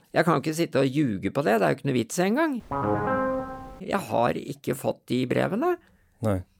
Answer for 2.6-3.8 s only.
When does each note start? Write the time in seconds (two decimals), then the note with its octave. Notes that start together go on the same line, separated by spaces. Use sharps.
2.71 C#3
2.83 G#2
2.95 G#3
3.07 C4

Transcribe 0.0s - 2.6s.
Jeg kan ikke sitte og ljuge på det, det er jo ikke noe vits engang.